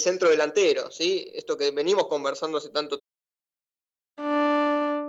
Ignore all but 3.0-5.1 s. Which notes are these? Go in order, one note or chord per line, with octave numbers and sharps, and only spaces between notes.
D4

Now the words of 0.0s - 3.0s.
centro delantero, ¿sí? Esto que venimos conversando hace tanto